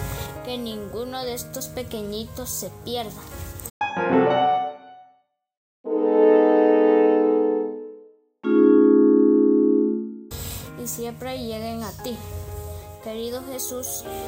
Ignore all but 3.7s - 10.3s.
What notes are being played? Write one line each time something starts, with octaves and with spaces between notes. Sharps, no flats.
G#5
F3 A#4
C3 F#3 F#4 A4
D5 F#5
G#3 B3 D#4 A4
A3 C#4 D#4 F4 G#4